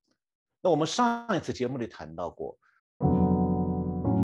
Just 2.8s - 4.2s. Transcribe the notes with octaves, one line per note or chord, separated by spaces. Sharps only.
F1 F2 D3 F#3 B3
A2 F#3 C#4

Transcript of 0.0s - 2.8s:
那我们上一次节目里谈到过。